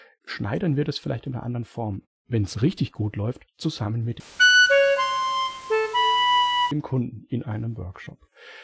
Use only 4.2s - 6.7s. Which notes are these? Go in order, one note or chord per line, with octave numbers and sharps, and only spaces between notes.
F#6
C#5
C6
A4
B5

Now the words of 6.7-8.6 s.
dem Kunden in einem Workshop.